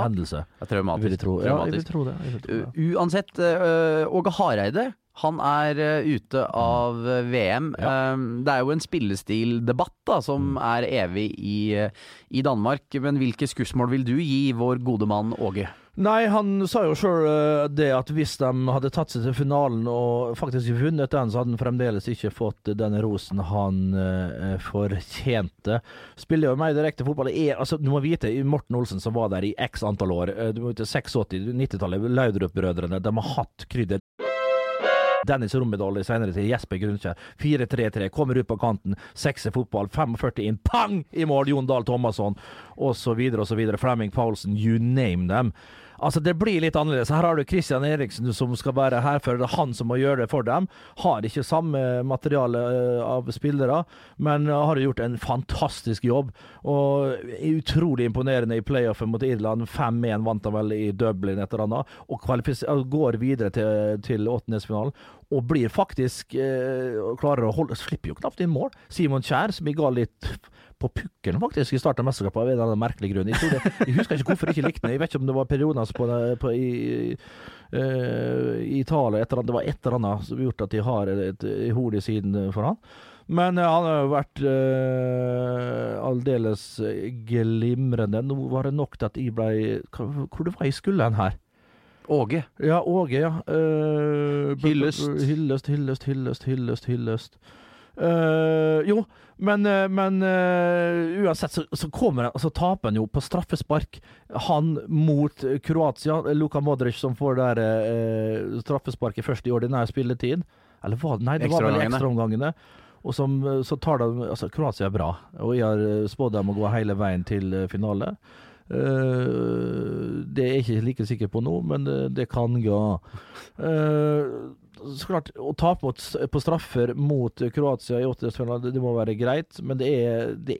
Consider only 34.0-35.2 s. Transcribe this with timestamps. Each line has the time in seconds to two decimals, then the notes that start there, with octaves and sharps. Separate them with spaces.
34.21 C5 E5
34.82 C5 C#5 D#5 F5 F#5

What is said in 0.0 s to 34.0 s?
hendelse. Traumatisk. Vil jeg tro. Ja, jeg vil tro det. Vil tro det. Uh, Uansett, uh, Åge Hareide han er øh, ute av VM. Ja. Det er jo en spillestildebatt da, som er evig i, i Danmark. Men hvilke skussmål vil du gi vår gode mann Åge? Nei, han sa jo sjøl det at hvis de hadde tatt seg til finalen og faktisk vunnet den, så hadde han fremdeles ikke fått den rosen han eh, fortjente. Spiller jo mer direkte fotball. Er, altså, du må vite, Morten Olsen som var der i x antall år, eh, du må vite 86, 90-tallet, Laudrup-brødrene, de har hatt krydder.